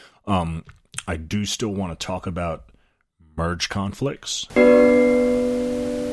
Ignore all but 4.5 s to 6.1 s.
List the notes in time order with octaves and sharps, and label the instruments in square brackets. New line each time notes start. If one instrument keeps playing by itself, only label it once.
[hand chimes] B3 D4 F#4 B4 D5 C7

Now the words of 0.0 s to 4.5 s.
Um I do still want to talk about merge conflicts.